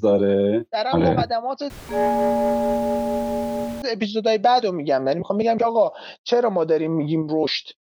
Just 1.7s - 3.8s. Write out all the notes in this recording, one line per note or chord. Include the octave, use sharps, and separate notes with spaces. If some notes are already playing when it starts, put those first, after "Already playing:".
A#3 G#4 D5 G#5